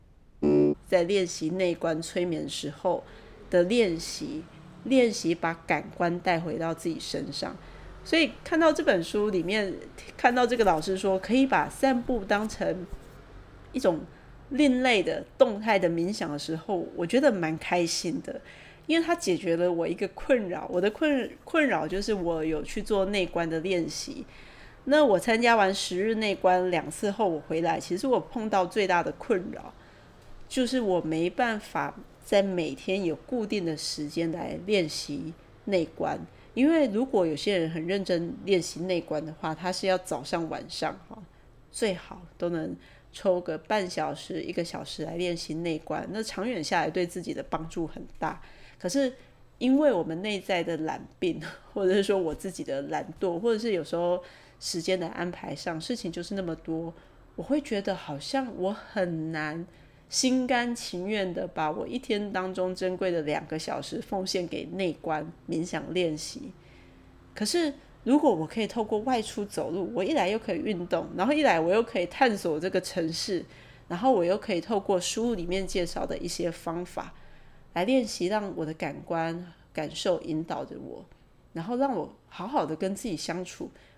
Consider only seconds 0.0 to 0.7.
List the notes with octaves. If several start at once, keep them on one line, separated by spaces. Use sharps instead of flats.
D2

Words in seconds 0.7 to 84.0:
在练习内观催眠时候的练习，练习把感官带回到自己身上。所以看到这本书里面，看到这个老师说可以把散步当成一种另类的动态的冥想的时候，我觉得蛮开心的，因为它解决了我一个困扰。我的困困扰就是我有去做内观的练习。那我参加完十日内观两次后，我回来，其实我碰到最大的困扰。就是我没办法在每天有固定的时间来练习内观，因为如果有些人很认真练习内观的话，他是要早上晚上哈，最好都能抽个半小时、一个小时来练习内观，那长远下来对自己的帮助很大。可是因为我们内在的懒病，或者是说我自己的懒惰，或者是有时候时间的安排上事情就是那么多，我会觉得好像我很难。心甘情愿的把我一天当中珍贵的两个小时奉献给内观冥想练习。可是，如果我可以透过外出走路，我一来又可以运动，然后一来我又可以探索这个城市，然后我又可以透过书里面介绍的一些方法来练习，让我的感官感受引导着我，然后让我好好的跟自己相处。